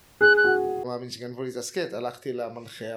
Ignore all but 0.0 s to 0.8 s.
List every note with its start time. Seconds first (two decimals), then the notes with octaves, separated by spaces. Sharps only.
0.21 G#4 F#6
0.37 F#6
0.44 F#4